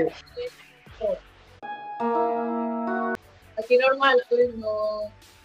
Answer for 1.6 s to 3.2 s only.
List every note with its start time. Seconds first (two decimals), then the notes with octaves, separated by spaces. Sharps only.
1.63 G#5
2.00 A#3
2.15 E4
2.87 F#4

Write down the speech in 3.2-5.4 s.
aquí normal, pues no.